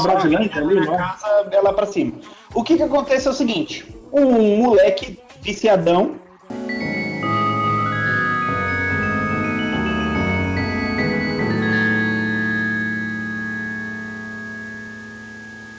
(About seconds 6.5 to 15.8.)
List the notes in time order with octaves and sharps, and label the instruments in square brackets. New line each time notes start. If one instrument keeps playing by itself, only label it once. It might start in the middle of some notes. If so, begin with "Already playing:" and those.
Already playing: [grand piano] B2 A3 C#4 F#4
[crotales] B6
[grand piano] G#2 D#3 F#3 C#4 [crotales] C#7
[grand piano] A2 E3 G#3 C#4 E4 [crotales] D#6
[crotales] D#6
D#6
[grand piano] A1 G#2 D#3 [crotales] D#6
[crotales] E6
F#6
G#6
[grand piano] B2 F#3 B3 [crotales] A6
[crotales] D#7
[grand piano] F#1 F#2 C#3 F#3 B3 [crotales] C#7
[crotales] D#7
C#7
[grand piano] G#1 G#2 D#3 A3 [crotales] E7
[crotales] E7
[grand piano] B2 A3 D#4 [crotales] E7
[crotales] D#7
F#7
[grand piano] D#2 D#3 F#3 A3 [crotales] F#7
[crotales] E7
D#7
[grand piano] F#1 F#2 C#3 F#3 [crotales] C#7
[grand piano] C#2 B2 A3 [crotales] B6
[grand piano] E2 D#3 G#3 B3 [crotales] B6
[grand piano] A2 F#3 A3 D#4 [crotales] B6
[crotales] A6
G#6
A6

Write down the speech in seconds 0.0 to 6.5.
Brasilândia ali, minha né? casa é lá pra cima. O que que acontece é o seguinte, um moleque viciadão,